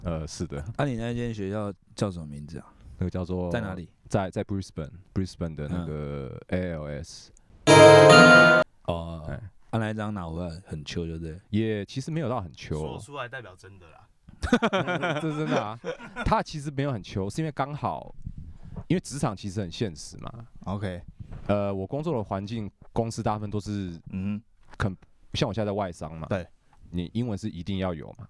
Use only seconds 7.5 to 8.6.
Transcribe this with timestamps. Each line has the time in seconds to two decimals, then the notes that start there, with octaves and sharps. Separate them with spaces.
7.67 G#2 D3 E4 G#4 A#4 C5 D#5
8.10 E3 F3 B3 F4 D#5 F6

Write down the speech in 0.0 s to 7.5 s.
呃是的，啊，你那间学校叫什么名字啊？那个叫做在哪？里？在在 Brisbane Brisbane 的那个 ALS，